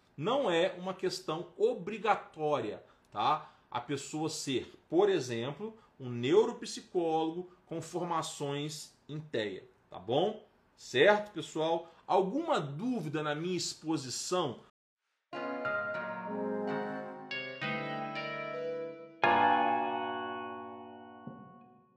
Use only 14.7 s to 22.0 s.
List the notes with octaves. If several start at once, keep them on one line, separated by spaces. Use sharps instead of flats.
B3 C#4 F4 D#5
G#3 F6
A#2 F#3
G#3 C4
D#3 F#4 F#5
C3 C#5
D3 G3 A3 D#4 E4 B4 C5 G5
A#4 D5 D#5
B4
G2 A#2 F4 F#4 G#5